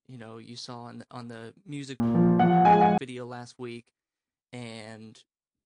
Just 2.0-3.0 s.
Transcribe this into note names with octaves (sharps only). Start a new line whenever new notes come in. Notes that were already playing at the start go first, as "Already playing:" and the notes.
Already playing: A#2
F3
F3 F#5
G#3 G#5
F#5